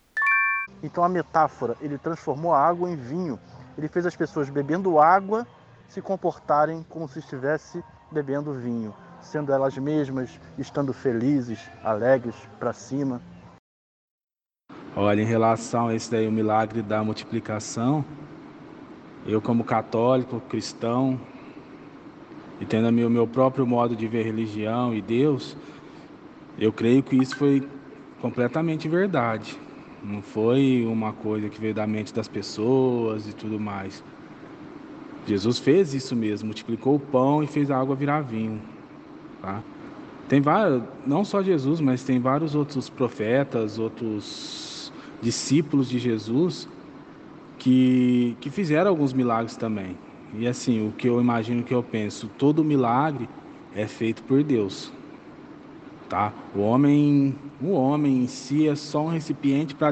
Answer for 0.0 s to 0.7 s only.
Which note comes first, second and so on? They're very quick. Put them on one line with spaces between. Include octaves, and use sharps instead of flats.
A6 C#6 D7 G6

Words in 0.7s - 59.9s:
Então a metáfora, ele transformou a água em vinho. Ele fez as pessoas bebendo água se comportarem como se estivesse bebendo vinho sendo elas mesmas, estando felizes, alegres, para cima. Olha, em relação a esse daí, o milagre da multiplicação, eu como católico, cristão, e tendo o meu próprio modo de ver religião e Deus, eu creio que isso foi completamente verdade. Não foi uma coisa que veio da mente das pessoas e tudo mais. Jesus fez isso mesmo, multiplicou o pão e fez a água virar vinho. Tá? Tem vários, não só Jesus, mas tem vários outros profetas, outros discípulos de Jesus que, que fizeram alguns milagres também. E assim, o que eu imagino que eu penso, todo milagre é feito por Deus. Tá? O homem, o homem em si é só um recipiente para